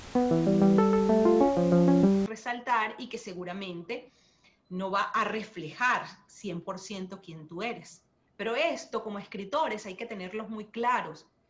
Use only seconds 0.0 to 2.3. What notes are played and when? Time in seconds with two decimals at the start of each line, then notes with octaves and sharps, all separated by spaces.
0.15 B3
0.31 E3
0.46 G3
0.62 G3
0.78 A4
0.93 A4
1.09 A3
1.25 F4
1.40 C#4
1.57 F3
1.72 F3
1.88 C#4
2.03 G3